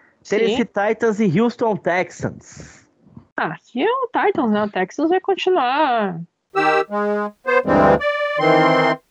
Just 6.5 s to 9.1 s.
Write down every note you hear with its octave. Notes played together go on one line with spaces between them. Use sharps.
D#3 G4 E6
G#3
B3 C5
D2 G2 E3 G3 G#3 C4
D5
D#3 E3 C4 C6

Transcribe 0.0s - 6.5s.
Tennessee Titans e Houston Texans. Ah, aqui é o Titans, né? O Texans vai continuar